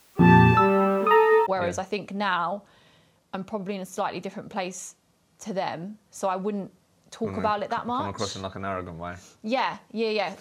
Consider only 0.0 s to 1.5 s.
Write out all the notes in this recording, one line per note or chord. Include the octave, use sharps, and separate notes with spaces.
F2 A#2 G4 A5
G3 E6
A4 A#5 D#6